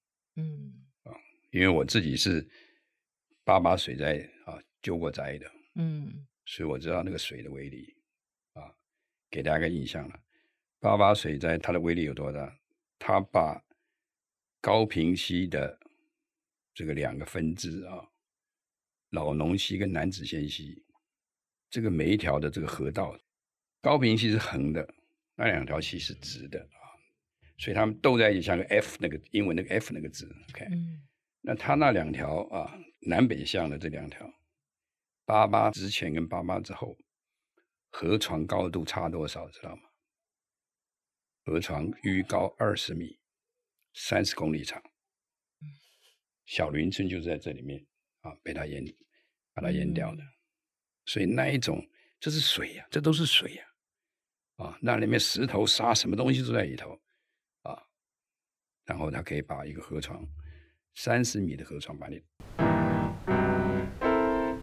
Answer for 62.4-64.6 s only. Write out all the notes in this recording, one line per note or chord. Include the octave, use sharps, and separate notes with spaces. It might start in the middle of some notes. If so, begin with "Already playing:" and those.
G2 A#2 D#3 E3
C#2 G2 C3 F#3
C4 E4 A4 A#4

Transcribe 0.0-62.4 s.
嗯啊，因为我自己是八八水灾啊救过灾的，嗯，所以我知道那个水的威力啊，给大家个印象了。八八水灾它的威力有多大？它把高平溪的这个两个分支啊，老农溪跟南子仙溪，这个每一条的这个河道，高平溪是横的，那两条溪是直的啊，所以他们斗在一起，像个 F 那个英文那个 F 那个字，OK，嗯，那他那两条啊，南北向的这两条，八八之前跟八八之后，河床高度差多少，知道吗？河床淤高二十米。三十公里长，小林村就是在这里面啊，被它淹，把它淹掉的。所以那一种，这是水呀、啊，这都是水呀、啊，啊，那里面石头、沙，什么东西都在里头啊。然后它可以把一个河床，三十米的河床，把你